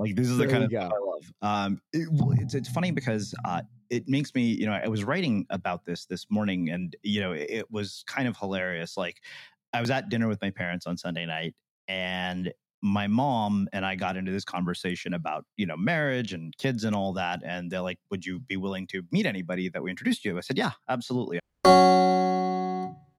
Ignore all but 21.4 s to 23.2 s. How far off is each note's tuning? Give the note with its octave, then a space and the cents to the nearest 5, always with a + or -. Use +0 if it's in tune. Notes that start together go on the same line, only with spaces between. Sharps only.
F#3 +0 C#4 +0